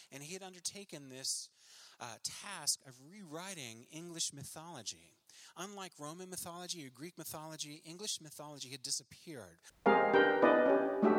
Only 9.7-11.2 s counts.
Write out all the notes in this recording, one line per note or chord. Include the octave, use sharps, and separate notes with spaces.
G#3 C4 G4 G#4 A#4 F5
D4 G4 A#4 B4 G5
B3 D4 E4 B4 D5 D#5
C#4 G4
G#3 A3 D4 F#4 G4 E5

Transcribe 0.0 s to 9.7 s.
And he had undertaken this uh, task of rewriting English mythology. Unlike Roman mythology or Greek mythology, English mythology had disappeared.